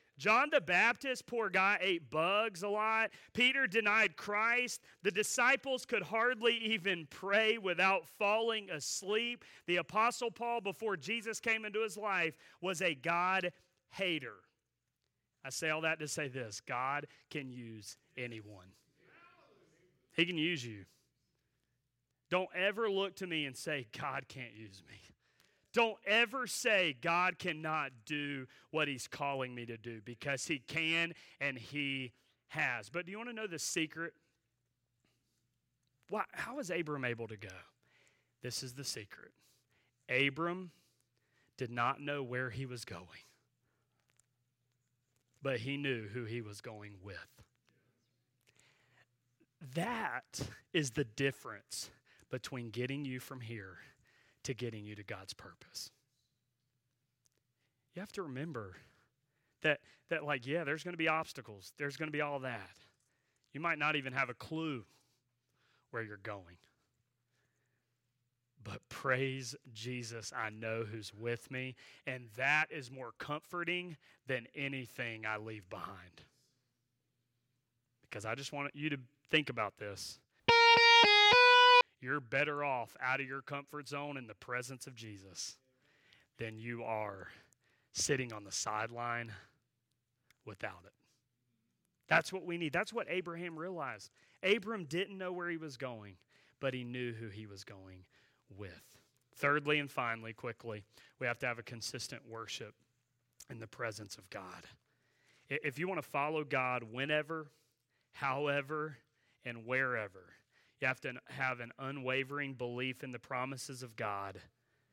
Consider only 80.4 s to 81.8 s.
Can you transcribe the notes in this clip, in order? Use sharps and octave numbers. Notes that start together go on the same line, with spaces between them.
A#4
A#4
G#4
B4